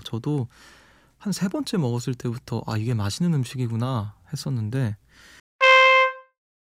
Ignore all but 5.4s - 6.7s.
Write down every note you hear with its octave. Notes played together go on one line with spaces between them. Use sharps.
C5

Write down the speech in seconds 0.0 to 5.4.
저도 한 세 번째 먹었을 때부터 아 이게 맛있는 음식이구나 했었는데